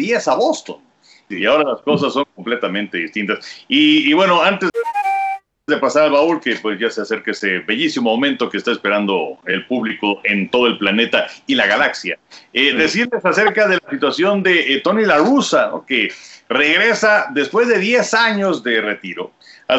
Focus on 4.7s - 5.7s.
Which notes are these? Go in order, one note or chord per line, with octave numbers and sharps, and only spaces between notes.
A#4
A#5
G#5
G5